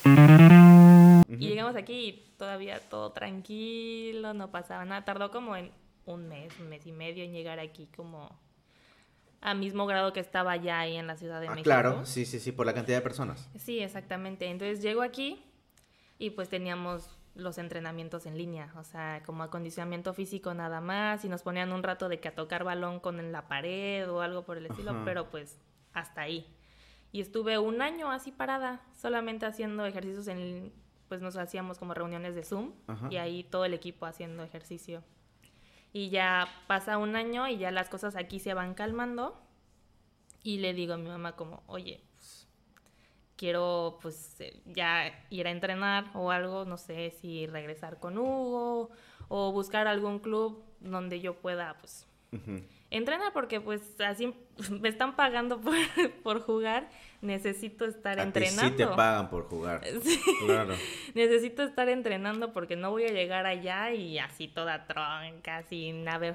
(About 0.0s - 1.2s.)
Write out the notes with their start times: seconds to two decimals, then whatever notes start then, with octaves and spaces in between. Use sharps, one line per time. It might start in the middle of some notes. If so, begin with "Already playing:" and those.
0.06 C#3
0.17 D3
0.28 D#3
0.39 E3
0.50 F3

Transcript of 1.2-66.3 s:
Y llegamos aquí y todavía todo tranquilo, no pasaba nada. Tardó como en un mes, un mes y medio en llegar aquí como a mismo grado que estaba ya ahí en la Ciudad de ah, México. Claro, sí, sí, sí, por la cantidad de personas. Sí, exactamente. Entonces llego aquí y pues teníamos los entrenamientos en línea, o sea, como acondicionamiento físico nada más y nos ponían un rato de que a tocar balón con la pared o algo por el estilo, pero pues hasta ahí. Y estuve un año así parada, solamente haciendo ejercicios en, pues nos hacíamos como reuniones de Zoom y ahí todo el equipo haciendo ejercicio. Y ya pasa un año y ya las cosas aquí se van calmando. Y le digo a mi mamá como, oye, pues, quiero pues eh, ya ir a entrenar o algo, no sé si regresar con Hugo o buscar algún club donde yo pueda pues Entrena porque pues así me están pagando por, jugar, necesito estar entrenando. sí te pagan por jugar. Claro. necesito estar entrenando porque no voy a llegar allá y así toda tronca sin haber